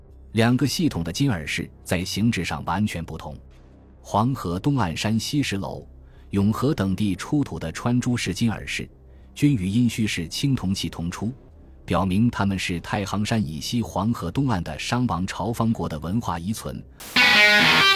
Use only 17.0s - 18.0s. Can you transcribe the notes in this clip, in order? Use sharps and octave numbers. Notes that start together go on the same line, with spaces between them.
B3 C#4
G#3
E2 D#3
G4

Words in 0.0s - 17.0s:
两个系统的金耳石在形制上完全不同。黄河东岸山西石楼、永和等地出土的穿珠式金耳饰，均与殷墟式青铜器同出，表明他们是太行山以西黄河东岸的商王朝方国的文化遗存，